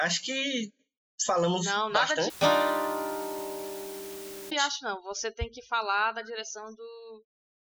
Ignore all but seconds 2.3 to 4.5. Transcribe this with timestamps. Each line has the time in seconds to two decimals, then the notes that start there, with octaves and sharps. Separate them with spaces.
2.41 G3 D4 D#4 F4